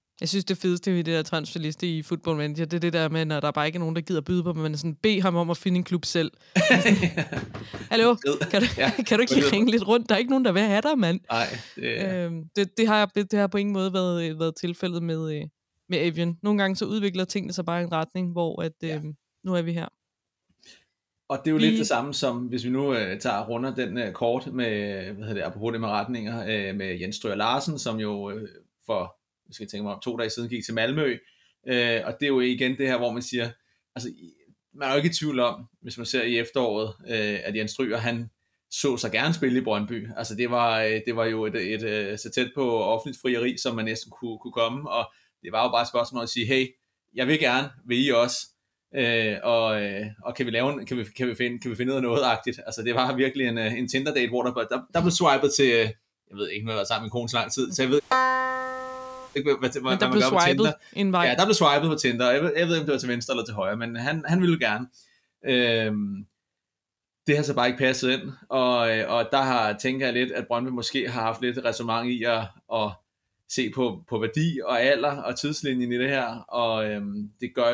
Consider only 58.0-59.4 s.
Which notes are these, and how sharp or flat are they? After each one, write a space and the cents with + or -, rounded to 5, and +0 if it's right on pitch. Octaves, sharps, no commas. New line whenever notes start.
C4 -20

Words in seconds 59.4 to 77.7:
ikke, hvad, hvad, hvad, man gør på Tinder. En vej. Ja, der blev swipet på Tinder. Jeg ved, jeg ved ikke, om det var til venstre eller til højre, men han, han ville gerne. Øhm, det har så bare ikke passet ind, og, og der har, tænker jeg lidt, at Brøndby måske har haft lidt resonemang i at, at se på, på værdi og alder og tidslinjen i det her, og øhm, det gør